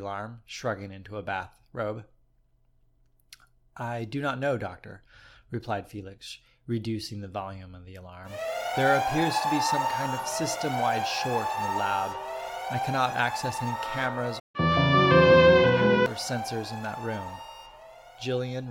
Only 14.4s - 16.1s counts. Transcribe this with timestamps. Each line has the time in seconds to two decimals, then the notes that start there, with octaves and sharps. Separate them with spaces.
14.59 E2 D5
14.77 C#3
14.94 F#3
15.11 E2 C5
15.29 E2
15.46 F#3
15.64 B2 B4
15.81 G#3